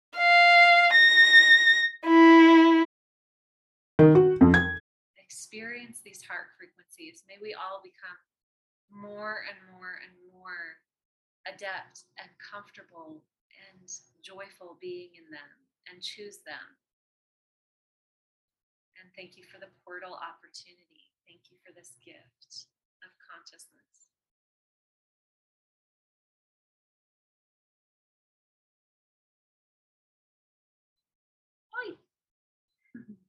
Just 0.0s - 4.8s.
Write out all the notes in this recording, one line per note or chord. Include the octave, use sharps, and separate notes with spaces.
F5
A#6
E4
D#3
F#4
F2
G#6